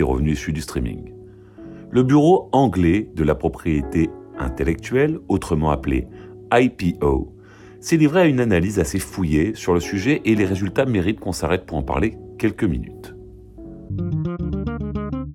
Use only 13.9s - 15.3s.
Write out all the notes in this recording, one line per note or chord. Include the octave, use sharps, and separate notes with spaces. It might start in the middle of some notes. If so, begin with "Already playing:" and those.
Already playing: G1 G2 D3
F3
D#3
F3
D2 D3 F3
G3
A#3
G#3
G#3
C4